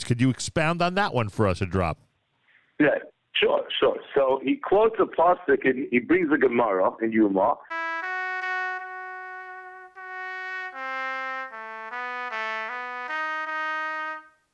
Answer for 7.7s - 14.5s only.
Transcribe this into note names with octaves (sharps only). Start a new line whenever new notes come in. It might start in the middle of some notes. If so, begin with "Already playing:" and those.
Already playing: E4
F#4
F#4
F#4
F#4
C4
A3
B3
A3
B3
D#4
D#4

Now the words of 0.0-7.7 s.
Could you expound on that one for us, a drop? Yeah, sure, sure. So he quotes a pasuk and he brings a Gemara in Yuma